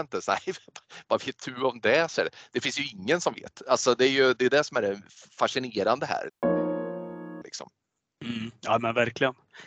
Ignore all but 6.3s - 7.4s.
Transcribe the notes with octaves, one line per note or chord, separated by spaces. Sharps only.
F3 A#3 D#4 C#5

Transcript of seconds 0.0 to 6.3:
inte. Så här, vad vet du om det? Så det finns ju ingen som vet. Alltså det är ju det, är det som är det fascinerande här.